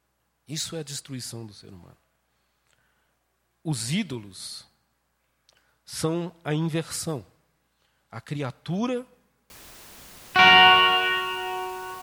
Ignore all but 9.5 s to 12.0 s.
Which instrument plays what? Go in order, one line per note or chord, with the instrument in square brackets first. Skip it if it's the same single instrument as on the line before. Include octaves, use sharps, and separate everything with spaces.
[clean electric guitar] F#4 A#4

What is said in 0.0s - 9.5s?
Isso é a destruição do ser humano. Os ídolos são a inversão. A criatura